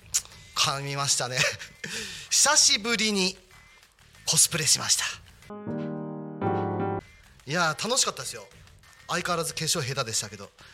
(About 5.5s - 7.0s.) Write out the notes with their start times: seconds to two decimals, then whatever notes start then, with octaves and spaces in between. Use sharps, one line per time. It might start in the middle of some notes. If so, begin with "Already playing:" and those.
Already playing: G#3
5.67 D#3 G3 A#3
6.41 G#2 F3 G3 A3 D4 F#4
6.80 G3